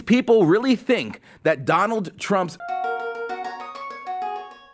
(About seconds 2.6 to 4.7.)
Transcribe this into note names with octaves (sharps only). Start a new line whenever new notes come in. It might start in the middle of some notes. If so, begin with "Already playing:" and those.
Already playing: F5
F#4
A#4
A#4
A#4
F#4 F#5
C#5 A#5
C#5 D#6
C#5 C#6
C#5
F#4
G#4
C#5
C#5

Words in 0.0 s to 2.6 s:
people really think that Donald Trump's